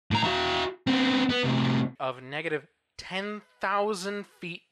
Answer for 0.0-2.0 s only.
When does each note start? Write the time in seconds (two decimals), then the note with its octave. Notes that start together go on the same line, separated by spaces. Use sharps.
0.11 A2 A#5
0.24 E4 F#4
0.87 B3 C4
1.29 B3
1.44 A2 C3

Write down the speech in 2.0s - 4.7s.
of negative 10,000 feet